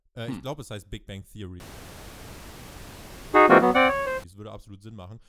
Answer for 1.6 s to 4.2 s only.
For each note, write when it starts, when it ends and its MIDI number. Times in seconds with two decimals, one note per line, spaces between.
3.34 3.46 63
3.34 3.46 66
3.34 3.46 68
3.49 3.58 52
3.49 3.58 56
3.49 3.58 58
3.49 3.58 60
3.49 3.58 65
3.49 3.58 66
3.61 3.70 54
3.61 3.70 59
3.75 3.88 60
3.75 3.88 74
3.75 3.88 78
3.89 4.06 73
4.06 4.17 72